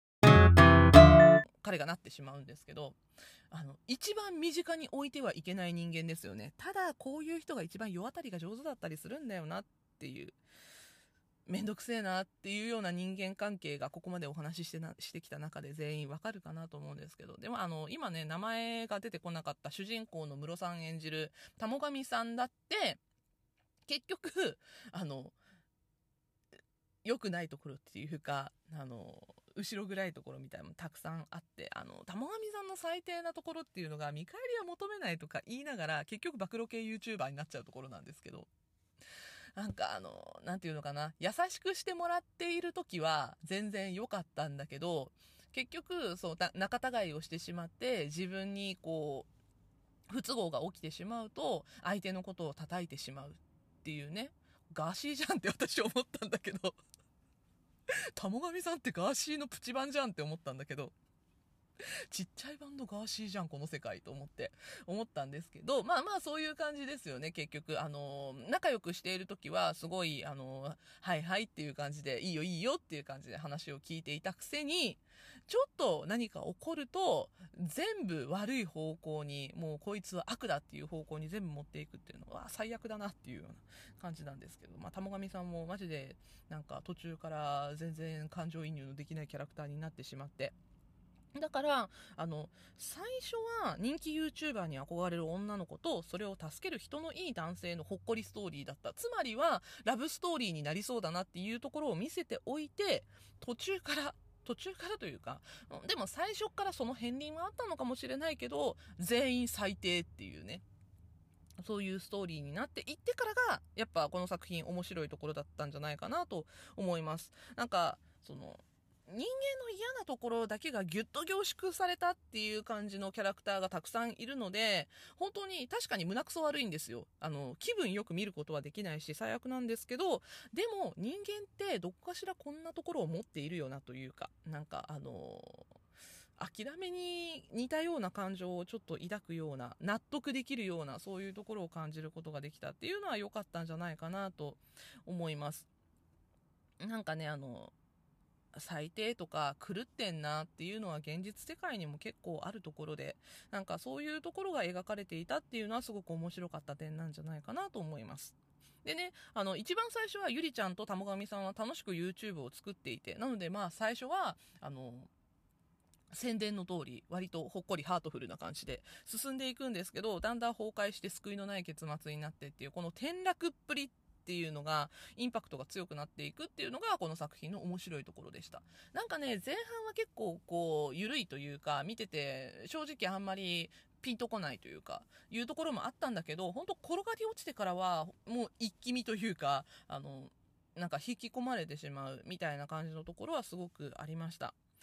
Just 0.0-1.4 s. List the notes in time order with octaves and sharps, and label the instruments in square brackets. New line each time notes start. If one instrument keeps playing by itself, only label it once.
[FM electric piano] B2 D3 [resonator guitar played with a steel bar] F#3 G#3
[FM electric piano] F2
[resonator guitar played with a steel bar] C3 E3
[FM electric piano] D#2 [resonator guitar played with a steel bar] D3 F3 E5
[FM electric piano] A6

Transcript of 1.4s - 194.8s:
彼がなってしまうんですけど、あの、一番身近に置いてはいけない人間ですよね。ただ、こういう人が一番世当たりが上手だったりするんだよなっていう。めんどくせえなっていうような人間関係がここまでお話ししてなしてきた中で全員わかるかなと思うんですけど、でもあの、今ね、名前が出てこなかった主人公のムロさん演じる玉神さんだって、結局、あの、良くないところっていうか、あの、後ろ暗いところみたいなのもたくさんあって、あの、玉神さんの最低なところっていうのが、見返りは求めないとか言いながら、結局暴露系 YouTuber になっちゃうところなんですけど、なんかあの、なんていうのかな、優しくしてもらっている時は全然良かったんだけど、結局、そう、仲違いをしてしまって、自分にこう、不都合が起きてしまうと、相手のことを叩いてしまうっていうね、ガーシーじゃんって私思ったんだけど、たもがみさんってガーシーのプチ版じゃんって思ったんだけど、ちっちゃいバンドガーシーじゃん、この世界と思って、思ったんですけど、まあまあそういう感じですよね、結局。あの、仲良くしている時は、すごい、あの、はいはいっていう感じで、いいよいいよっていう感じで話を聞いていたくせに、ちょっと何か起こると、全部悪い方向に、もうこいつは悪だっていう方向に全部持っていくっていうのは、最悪だなっていうような感じなんですけど、まあ、玉神さんもマジで、なんか途中から全然感情移入のできないキャラクターになってしまって、だから、あの、最初は人気 YouTuber に憧れる女の子と、それを助ける人のいい男性のほっこりストーリーだった。つまりは、ラブストーリーになりそうだなっていうところを見せておいて、途中から、途中からというか、でも最初からその片鱗はあったのかもしれないけど、全員最低っていうね。そういうストーリーになっていってからが、やっぱこの作品面白いところだったんじゃないかなと思います。なんか、その、人間の嫌なところだけがギュッと凝縮されたっていう感じのキャラクターがたくさんいるので、本当に確かに胸くそ悪いんですよ。あの、気分よく見ることはできないし、最悪なんですけど、でも人間ってどこかしらこんなところを持っているよなというか、なんかあの諦めに似たような感情をちょっと抱くような、納得できるような、そういうところを感じることができたっていうのは良かったんじゃないかなと思います。なんかね、あの、最低とか狂ってんなっていうのは現実世界にも結構あるところで、なんかそういうところが描かれていたっていうのはすごく面白かった点なんじゃないかなと思います。でね、あの、一番最初はゆりちゃんと玉神さんは楽しく YouTube を作っていて、なのでまあ最初は、あの、宣伝の通り、割とほっこりハートフルな感じで進んでいくんですけど、だんだん崩壊して救いのない結末になってっていう、この転落っぷりっっていうのが、インパクトが強くなっていくっていうのが、この作品の面白いところでした。なんかね、前半は結構こう、緩いというか、見てて、正直あんまりピンとこないというか、いうところもあったんだけど、本当転がり落ちてからは、もう一気見というか、あの、なんか引き込まれてしまうみたいな感じのところはすごくありました。